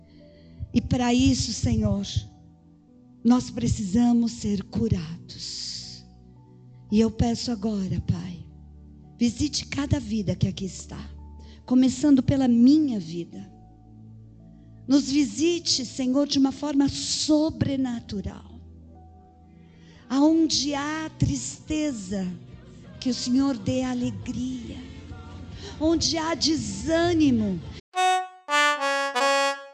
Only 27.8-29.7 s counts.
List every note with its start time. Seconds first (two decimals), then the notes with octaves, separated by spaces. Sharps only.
27.96 F#4
28.51 D4
28.78 C#4
29.15 B3
29.20 C#4